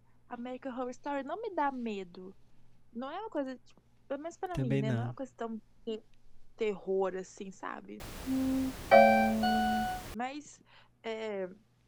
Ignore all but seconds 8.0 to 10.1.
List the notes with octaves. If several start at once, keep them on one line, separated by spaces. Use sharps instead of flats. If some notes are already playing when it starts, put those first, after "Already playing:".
C4
A3 C#5 E5 F5 G5
F#5